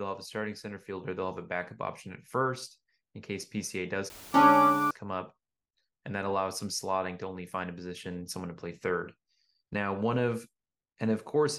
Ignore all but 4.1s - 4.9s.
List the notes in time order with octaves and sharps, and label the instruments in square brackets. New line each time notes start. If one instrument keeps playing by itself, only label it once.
[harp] D3 G#3 [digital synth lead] C#4 [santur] D4 [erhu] D6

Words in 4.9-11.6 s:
come up. And that allows some slotting to only find a position, someone to play third. Now, one of, and of course,